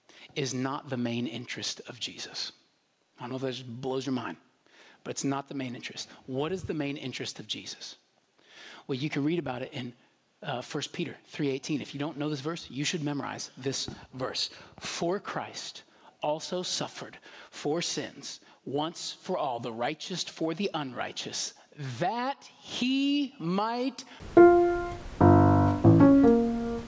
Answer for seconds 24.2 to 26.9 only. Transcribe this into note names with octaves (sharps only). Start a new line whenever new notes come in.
F4
G1
A1
C#4
A#3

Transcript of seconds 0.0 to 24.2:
is not the main interest of Jesus. I don't know if that just blows your mind, but it's not the main interest. What is the main interest of Jesus? Well, you can read about it in uh, 1 Peter 3.18. If you don't know this verse, you should memorize this verse. For Christ also suffered for sins once for all, the righteous for the unrighteous, that he might